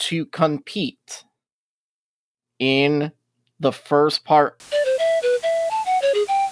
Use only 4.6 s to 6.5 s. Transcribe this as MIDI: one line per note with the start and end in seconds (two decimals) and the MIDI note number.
4.72 4.85 74
4.85 4.96 72
4.99 5.19 76
5.23 5.36 71
5.43 5.69 76
5.71 5.82 81
5.86 6.00 78
6.02 6.12 73
6.14 6.23 68
6.28 6.45 79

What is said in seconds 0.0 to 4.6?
to compete in the first part